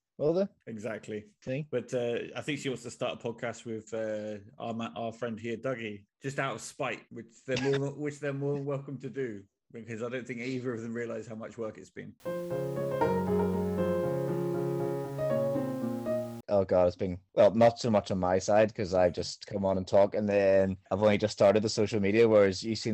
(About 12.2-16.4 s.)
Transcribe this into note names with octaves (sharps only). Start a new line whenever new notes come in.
F3 C5
C#3 C5
G#3 C#5
C5
F#2 A#4
F#2 G#4
A#4
G#3
F3 C5
C#3
F3
C#3
C#3
C#3
D#5
A#2 C#5
C4
A#2
A#2 D#5